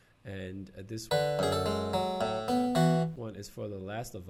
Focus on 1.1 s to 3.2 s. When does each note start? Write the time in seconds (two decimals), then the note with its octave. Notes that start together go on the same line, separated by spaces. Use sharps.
1.11 D3 B4
1.39 F#2 G#4
1.52 A4
1.66 G#3
1.93 F#3
2.21 A2
2.48 B3
2.75 E3 F#4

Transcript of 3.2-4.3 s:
one is for The Last of